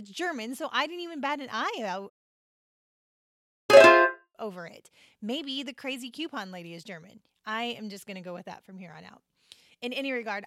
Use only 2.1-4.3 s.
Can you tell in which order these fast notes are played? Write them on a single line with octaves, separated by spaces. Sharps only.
G#4 C#5 E5 C5 F4